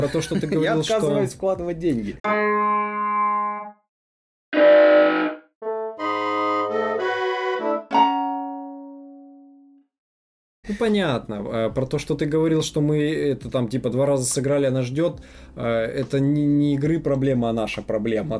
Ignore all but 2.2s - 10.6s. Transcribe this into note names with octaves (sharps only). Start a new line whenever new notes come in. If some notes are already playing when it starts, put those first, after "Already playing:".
G#3
D#4 B4 D5
A3
G#2 D#4 D#5 B5 C6
A3 A4 D#5
F#4 B4 C#5 B5
A3 D4 E4
C#4 F#5 A#5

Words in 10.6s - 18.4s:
Ну, понятно. Э, Про то, что ты говорил, что мы это там типа два раза сыграли, она ждет. э, Это не, не игры проблема, а наша проблема.